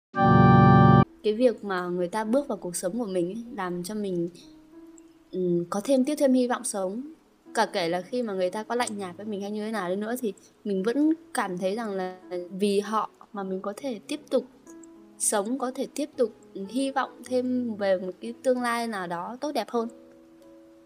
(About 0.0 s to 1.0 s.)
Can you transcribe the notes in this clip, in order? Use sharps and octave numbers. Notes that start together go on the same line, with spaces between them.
E2 A#2 C#3 F#3 D5 G5